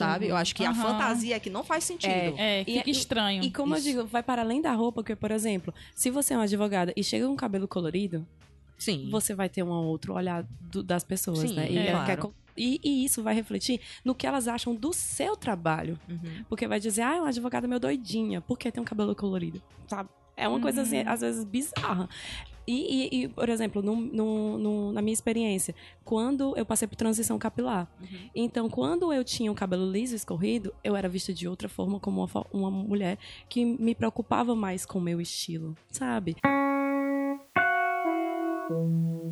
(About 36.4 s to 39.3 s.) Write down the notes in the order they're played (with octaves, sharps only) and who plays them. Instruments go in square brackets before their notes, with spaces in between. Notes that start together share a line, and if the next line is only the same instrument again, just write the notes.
[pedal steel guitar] C#4
F#4 F5 F#6
[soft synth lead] E4
E3